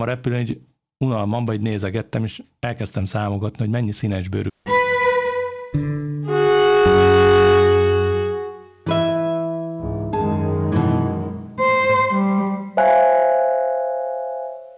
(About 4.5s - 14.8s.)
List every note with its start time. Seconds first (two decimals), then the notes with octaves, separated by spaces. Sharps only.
4.68 B4
5.74 D3
6.27 F#4 G#4
6.86 F#2
8.86 E3 B4 E5
9.78 C#2 G#2
10.13 F#2 D#3 G#3 G#4 A5
10.72 B2 E3
11.60 C5
12.11 G3
12.77 C5 C#5 E5 F5 G#5 F#6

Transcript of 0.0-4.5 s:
a repülőn, egy unalmamba, így nézegettem, és elkezdtem számogatni, hogy mennyi színesbőrű